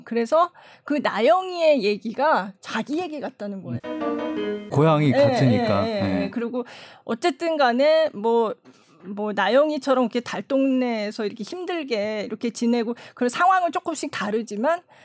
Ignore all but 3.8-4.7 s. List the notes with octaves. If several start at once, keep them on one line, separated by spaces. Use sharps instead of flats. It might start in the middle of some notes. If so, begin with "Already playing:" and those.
B3 D#4
A#3 D4
B3 D#4
G#3